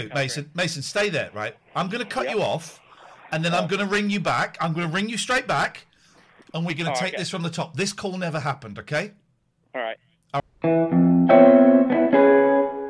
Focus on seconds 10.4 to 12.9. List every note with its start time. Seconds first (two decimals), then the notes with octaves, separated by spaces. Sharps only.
10.64 E3
10.92 F2
11.29 B3 C4 F4 C#5 E5 G5
11.90 B3 C#4 E4
12.13 C#4 G#4 B4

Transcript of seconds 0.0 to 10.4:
to hi, do, Mason. Mason, stay there, right? I'm going to cut Yep. you off, and then I'm oh. going to ring you back. I'm going to ring you straight back, and we're going to Oh, take okay. this from the top. This call never happened, okay? All right. All